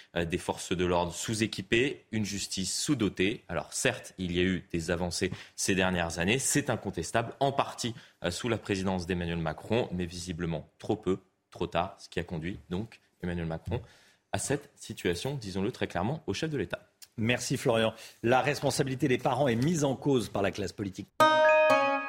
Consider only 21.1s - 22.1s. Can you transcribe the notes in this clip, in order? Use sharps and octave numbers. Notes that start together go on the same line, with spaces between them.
D#4 D#6
G#6 D#7
C#4 D#6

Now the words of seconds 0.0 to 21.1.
des forces de l'ordre sous-équipées, une justice sous-dotée. Alors certes, il y a eu des avancées ces dernières années. C'est incontestable, en partie euh, sous la présidence d'Emmanuel Macron, mais visiblement trop peu, trop tard, ce qui a conduit donc Emmanuel Macron à cette situation, disons-le très clairement, au chef de l'État. Merci Florian. La responsabilité des parents est mise en cause par la classe politique.